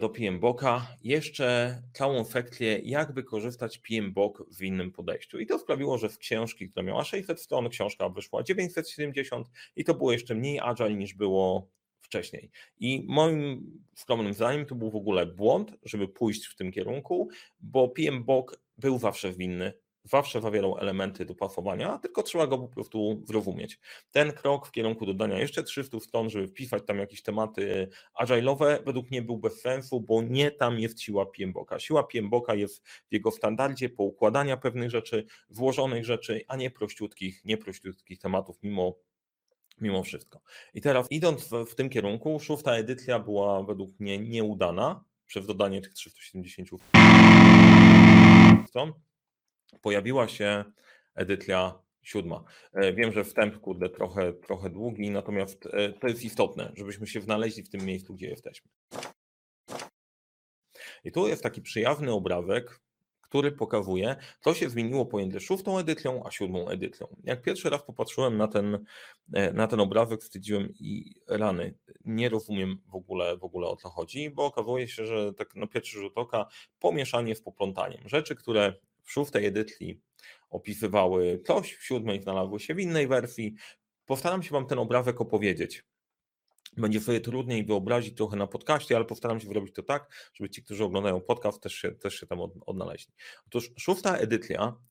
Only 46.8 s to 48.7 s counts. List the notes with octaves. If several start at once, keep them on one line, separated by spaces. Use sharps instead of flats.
F2 A2